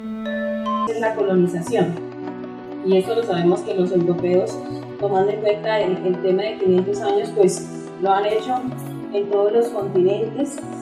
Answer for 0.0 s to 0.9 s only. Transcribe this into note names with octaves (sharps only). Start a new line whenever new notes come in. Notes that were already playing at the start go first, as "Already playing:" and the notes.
Already playing: A3
D5
C6